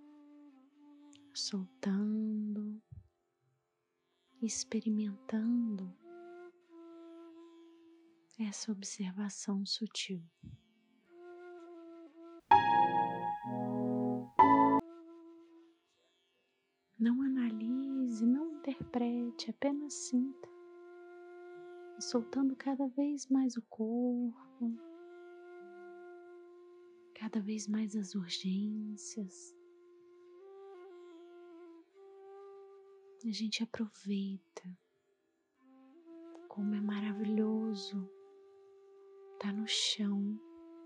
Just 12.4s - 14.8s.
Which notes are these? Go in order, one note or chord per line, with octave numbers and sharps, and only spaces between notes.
C2 A#2 F3 G#5 A#5
B2 G#3 B3
A1 A2 E3 A3 C#4 A5 B5